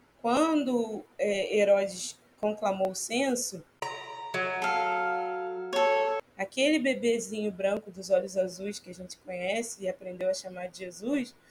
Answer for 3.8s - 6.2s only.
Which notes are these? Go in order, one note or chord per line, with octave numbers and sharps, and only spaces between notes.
A#5
F#3
A4 F5
A4 C#5